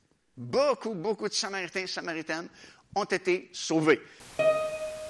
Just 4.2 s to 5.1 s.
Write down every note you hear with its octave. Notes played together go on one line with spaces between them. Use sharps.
D#5